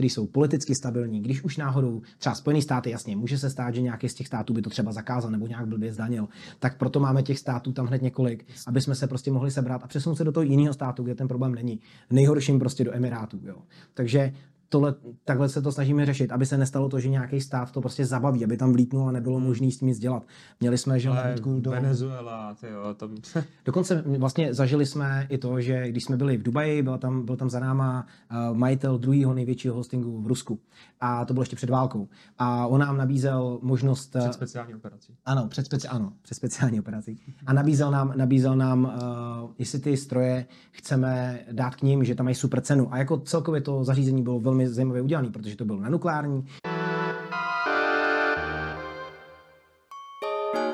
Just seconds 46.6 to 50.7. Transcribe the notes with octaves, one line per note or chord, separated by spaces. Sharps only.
E3 F#3 A4 B4
F5 B5 C6 D#6
D4 F4 G4 A4 D#5 F#5
D#2 G4
C5
C#6
G#4 C#5 D#5 A5 D#6
A#3 D#4 F#4 C#5 G#5 F#6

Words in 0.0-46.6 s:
jsou politicky stabilní. Když už náhodou třeba Spojené státy, jasně, může se stát, že nějaký z těch států by to třeba zakázal nebo nějak blbě zdanil, tak proto máme těch států tam hned několik, aby jsme se prostě mohli sebrat a přesunout se do toho jiného státu, kde ten problém není. Nejhorším prostě do Emirátů. Jo. Takže tohle, takhle se to snažíme řešit, aby se nestalo to, že nějaký stát to prostě zabaví, aby tam vlítnul a nebylo hmm. možné s tím nic dělat. Měli jsme, že nabídku do... Venezuela, tyjo, tam... Dokonce vlastně zažili jsme i to, že když jsme byli v Dubaji, byl tam, byl tam za náma uh, majitel druhého největšího hostingu v Rusku. A to bylo ještě před válkou. A on nám nabízel možnost... Uh, před speciální operací. Ano, před, speci- ano, před speciální operací. A nabízel nám, nabízel nám uh, jestli ty stroje chceme dát k ním, že tam mají super cenu. A jako celkově to zařízení bylo velmi velmi zajímavě udělaný, protože to bylo na nukleární,